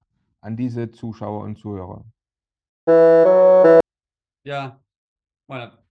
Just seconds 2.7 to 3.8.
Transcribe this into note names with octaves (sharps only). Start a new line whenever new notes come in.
E3
F#3
E3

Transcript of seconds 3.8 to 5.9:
Ja, bueno,